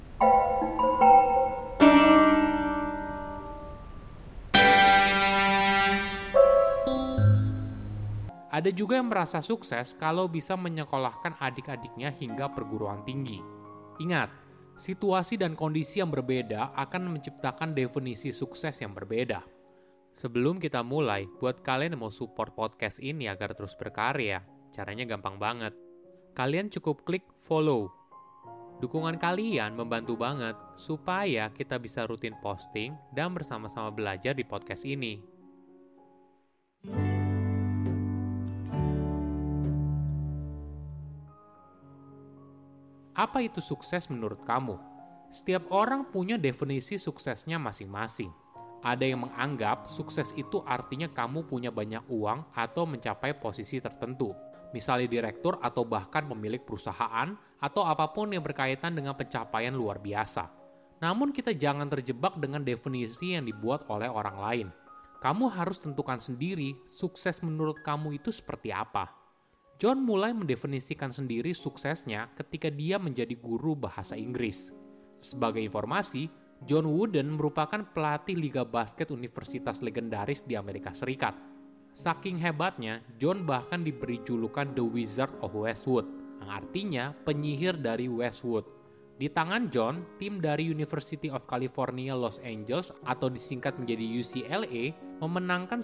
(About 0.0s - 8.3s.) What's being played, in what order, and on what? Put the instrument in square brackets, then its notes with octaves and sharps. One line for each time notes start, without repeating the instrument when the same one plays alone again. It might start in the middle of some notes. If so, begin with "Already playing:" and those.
[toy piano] B4 C5 D#5 F5 G5 B5
D#4
C5 B5
B4 G5 A#5
C5
[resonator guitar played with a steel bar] G3 D4 D#4
[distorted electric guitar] G3 [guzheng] G5
[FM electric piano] C5 C#5 E5
C4
G#2